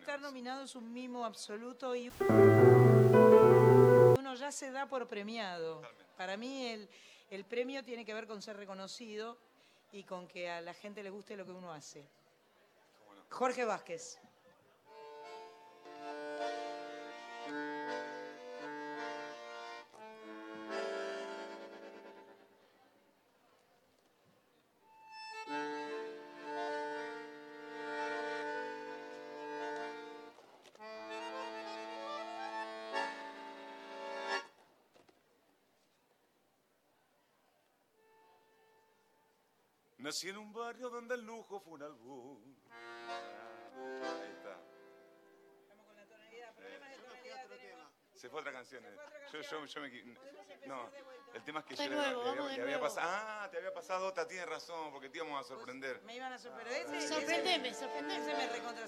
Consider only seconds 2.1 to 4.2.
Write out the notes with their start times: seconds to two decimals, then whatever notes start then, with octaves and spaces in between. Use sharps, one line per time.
2.20 G4
2.29 A2
2.38 G4
2.58 B2
2.85 A3
3.13 A3 B4
3.32 A4
3.42 B2
3.50 G4
3.69 B3 A4
3.88 B4
3.97 B2